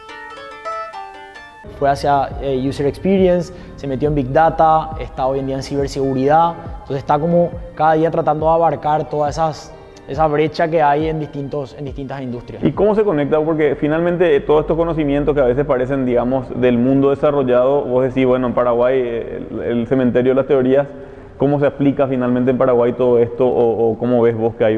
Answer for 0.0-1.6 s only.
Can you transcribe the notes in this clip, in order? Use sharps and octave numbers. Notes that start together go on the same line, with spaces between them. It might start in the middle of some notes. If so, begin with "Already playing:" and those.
Already playing: A4
D4 A#4
A4
C#5
D4
E5
D4
G4 A5
D4
A#3 A5